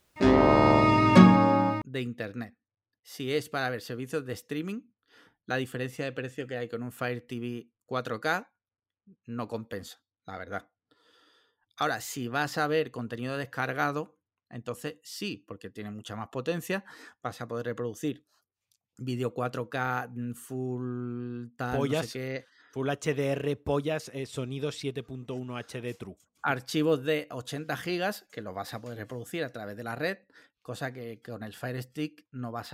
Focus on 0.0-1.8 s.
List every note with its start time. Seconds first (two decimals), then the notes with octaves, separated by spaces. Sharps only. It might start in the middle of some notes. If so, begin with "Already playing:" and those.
0.21 G1 D2 A2 C3 G3 D#4
1.15 F#3 A#3 C#4 C#5